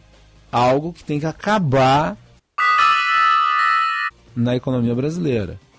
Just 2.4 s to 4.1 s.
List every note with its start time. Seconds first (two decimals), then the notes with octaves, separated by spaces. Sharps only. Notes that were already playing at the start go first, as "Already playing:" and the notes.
2.58 D6 D#6 F#6 B6
2.78 D6 E6 F6 A6 D#7 F#7
3.59 A#6